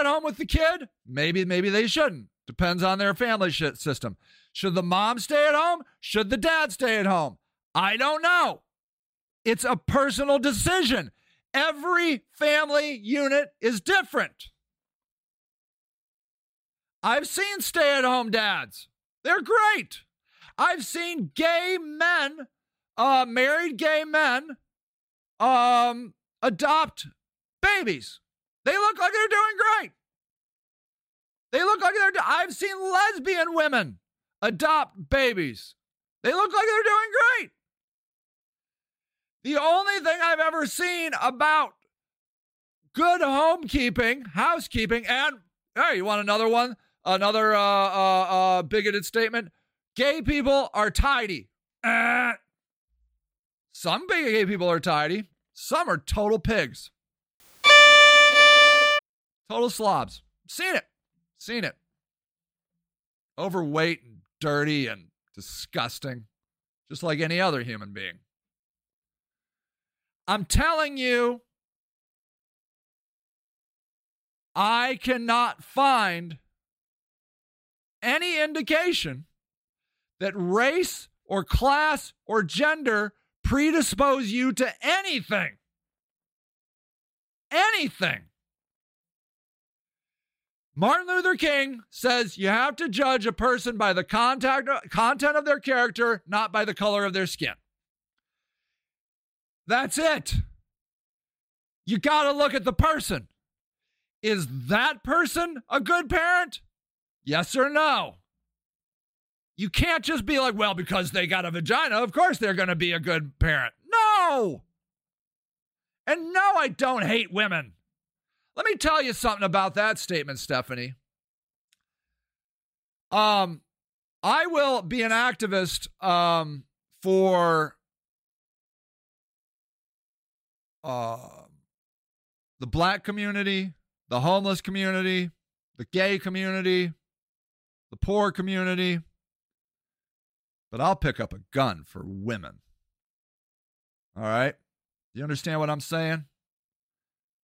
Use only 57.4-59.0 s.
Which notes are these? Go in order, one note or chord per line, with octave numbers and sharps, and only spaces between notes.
D5
D5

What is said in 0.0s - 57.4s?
at home with the kid? Maybe maybe they shouldn't. Depends on their family system. Should the mom stay at home? Should the dad stay at home? I don't know. It's a personal decision. Every family unit is different. I've seen stay at home dads. They're great. I've seen gay men, uh, married gay men, um, adopt babies. They look like they're doing great. They look like they're. I've seen lesbian women adopt babies. They look like they're doing great. The only thing I've ever seen about good homekeeping, housekeeping, and hey, you want another one? Another uh, uh, uh, bigoted statement? Gay people are tidy. Uh, some gay people are tidy. Some are total pigs.